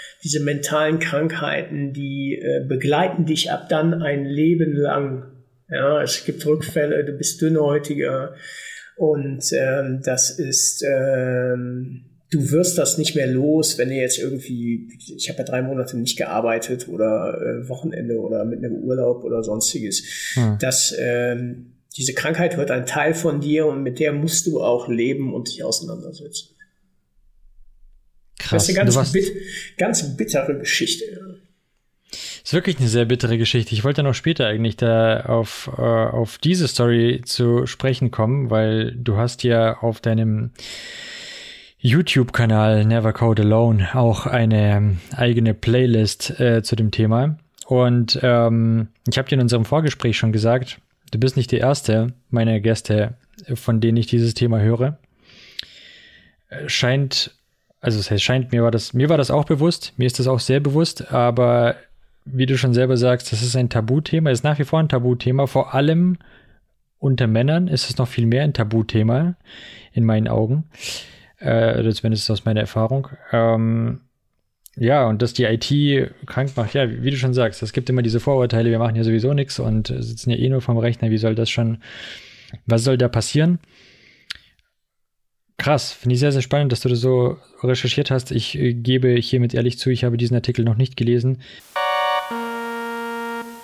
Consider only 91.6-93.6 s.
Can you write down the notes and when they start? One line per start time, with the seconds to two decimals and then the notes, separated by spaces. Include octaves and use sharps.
91.76 C#5 D5 F#5 A#5
92.30 A#3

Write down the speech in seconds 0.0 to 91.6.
diese mentalen Krankheiten, die äh, begleiten dich ab dann ein Leben lang. Ja, es gibt Rückfälle, du bist dünnhäutiger und ähm, das ist ähm, du wirst das nicht mehr los, wenn du jetzt irgendwie, ich habe ja drei Monate nicht gearbeitet oder äh, Wochenende oder mit einem Urlaub oder sonstiges. Hm. Das, ähm, diese Krankheit wird ein Teil von dir und mit der musst du auch leben und dich auseinandersetzen. Krass. Das ist eine ganz, bit ganz bittere Geschichte. Das ist wirklich eine sehr bittere Geschichte. Ich wollte noch später eigentlich da auf, äh, auf diese Story zu sprechen kommen, weil du hast ja auf deinem YouTube-Kanal Never Code Alone auch eine ähm, eigene Playlist äh, zu dem Thema. Und ähm, ich habe dir in unserem Vorgespräch schon gesagt, du bist nicht die erste meiner Gäste, von denen ich dieses Thema höre. Äh, scheint, also es heißt, scheint, mir war das, mir war das auch bewusst, mir ist das auch sehr bewusst, aber wie du schon selber sagst, das ist ein Tabuthema, ist nach wie vor ein Tabuthema, vor allem unter Männern ist es noch viel mehr ein Tabuthema in meinen Augen äh, oder zumindest aus meiner Erfahrung. Ähm, ja, und dass die IT krank macht, ja, wie du schon sagst, es gibt immer diese Vorurteile, wir machen ja sowieso nichts und sitzen ja eh nur vom Rechner, wie soll das schon, was soll da passieren? Krass, finde ich sehr, sehr spannend, dass du das so recherchiert hast. Ich äh, gebe hiermit ehrlich zu, ich habe diesen Artikel noch nicht gelesen,